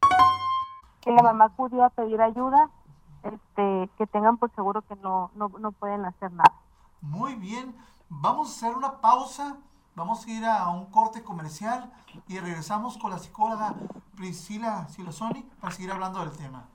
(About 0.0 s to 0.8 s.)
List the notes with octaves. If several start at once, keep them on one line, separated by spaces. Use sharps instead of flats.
C#6
F#5
C6